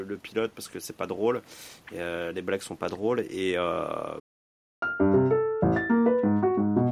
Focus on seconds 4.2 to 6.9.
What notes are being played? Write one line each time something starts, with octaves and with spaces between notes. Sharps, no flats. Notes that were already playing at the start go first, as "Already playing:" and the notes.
F6
G2
C3
A4
A1
A6
A#3
B4
G#2
F#4
G#2
B2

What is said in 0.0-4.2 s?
le pilote parce que c'est pas drôle, et, les blagues sont pas drôles et